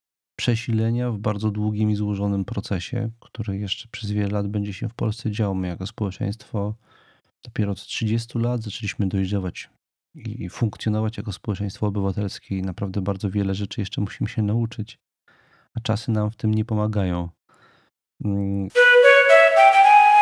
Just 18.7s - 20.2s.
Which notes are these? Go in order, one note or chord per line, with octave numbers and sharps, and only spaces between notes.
B4
C#5
E5
G5
G5
G#5